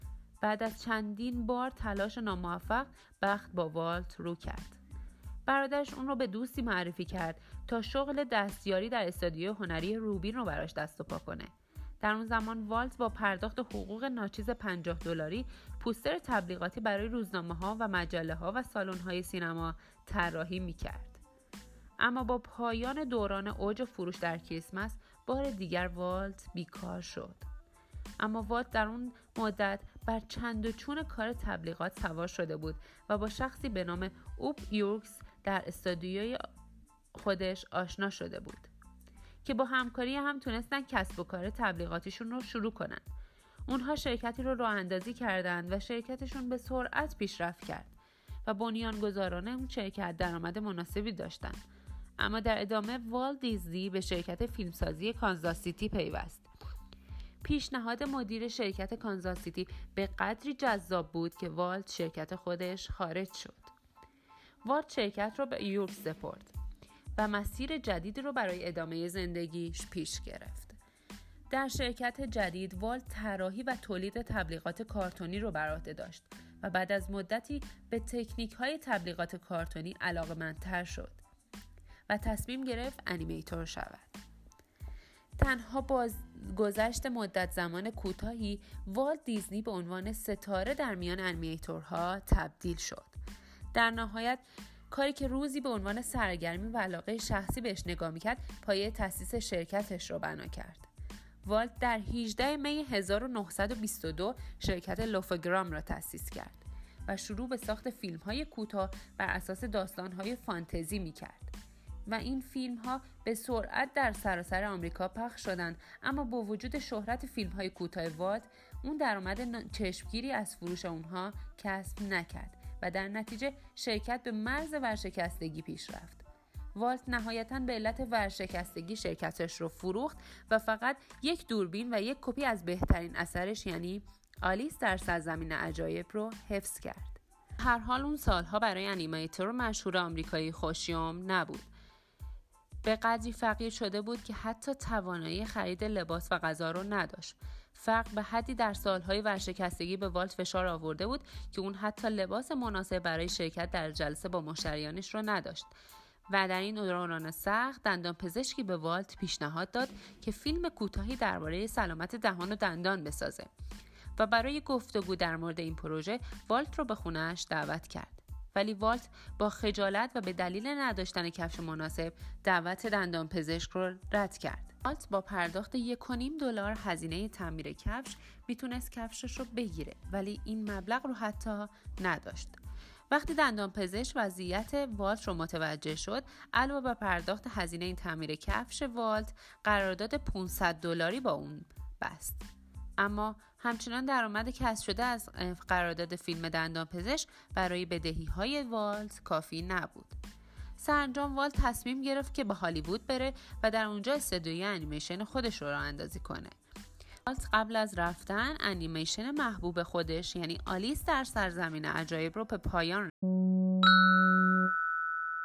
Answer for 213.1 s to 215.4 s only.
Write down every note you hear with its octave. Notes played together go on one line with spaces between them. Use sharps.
F#3
E6 F#6